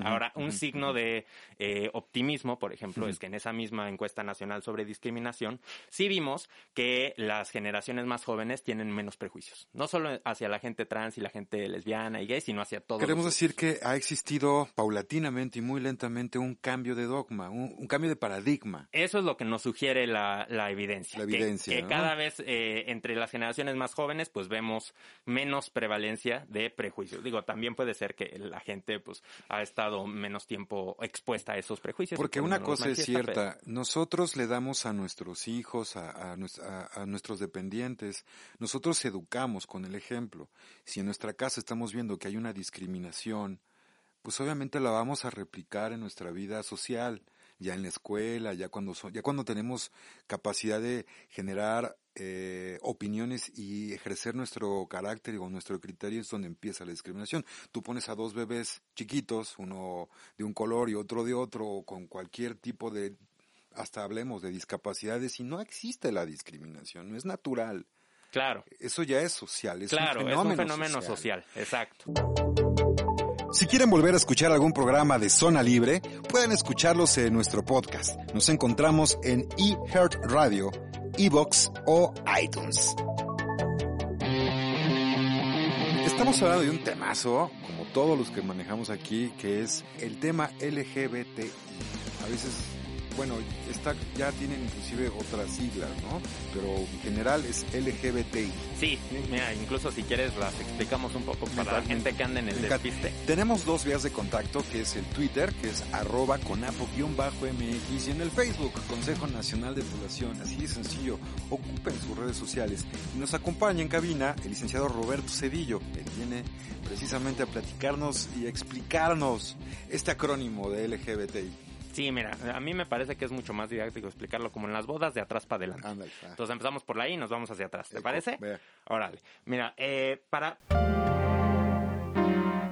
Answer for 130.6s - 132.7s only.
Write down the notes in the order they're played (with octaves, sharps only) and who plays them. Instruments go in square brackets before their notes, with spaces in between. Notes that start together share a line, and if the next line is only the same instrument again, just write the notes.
[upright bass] D#2 A3 [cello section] F3 G#3 G4 [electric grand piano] D5 F5
[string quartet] F2 [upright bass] C#3
[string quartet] F#3 [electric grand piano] G3 D#4 F4